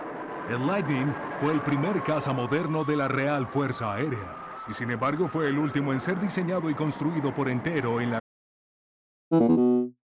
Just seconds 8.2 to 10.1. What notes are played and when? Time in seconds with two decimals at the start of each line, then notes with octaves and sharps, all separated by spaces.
9.32 E3
9.40 A#2
9.48 E2
9.56 B2